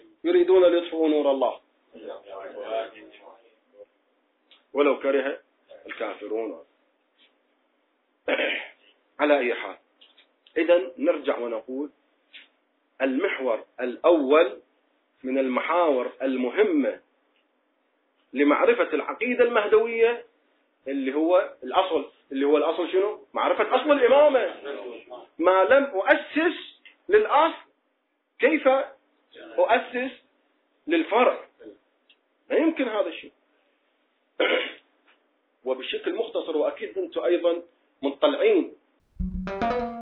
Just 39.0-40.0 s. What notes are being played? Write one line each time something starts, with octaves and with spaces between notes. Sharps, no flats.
F#3
F#3
G3
A#3
B3
A#3